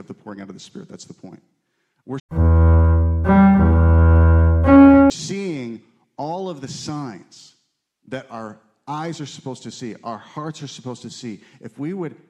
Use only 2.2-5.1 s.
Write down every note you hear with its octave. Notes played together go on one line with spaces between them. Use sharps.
E2
G3
E2
C#4